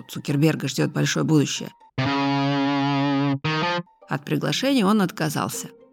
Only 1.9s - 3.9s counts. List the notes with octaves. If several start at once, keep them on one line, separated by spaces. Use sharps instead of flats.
C3
C#3
D#3
F3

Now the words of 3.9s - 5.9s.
от приглашения он отказался.